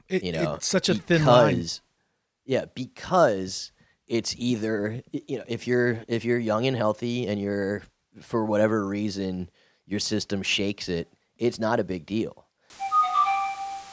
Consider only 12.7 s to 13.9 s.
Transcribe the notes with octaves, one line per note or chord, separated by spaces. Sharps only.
G5
D#6
F#5
D6
G5